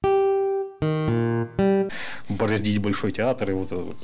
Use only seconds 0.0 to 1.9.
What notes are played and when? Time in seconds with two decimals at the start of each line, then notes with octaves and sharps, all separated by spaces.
0.04 G4
0.82 D#3
1.08 A#2
1.59 G3